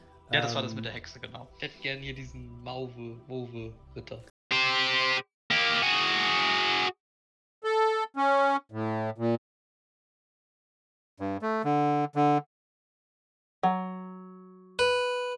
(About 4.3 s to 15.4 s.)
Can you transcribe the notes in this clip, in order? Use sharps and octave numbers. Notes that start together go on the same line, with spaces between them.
G4 C5
A#3 G4
F#4 G#4
A4
C#4
A2
A#2
G2
A3
D3
D3
F#3
B4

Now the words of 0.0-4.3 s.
Ja, das war das Ähm, mit der Hexe, genau. Ich hätte gern hier diesen Mauve, Mauve Ritter.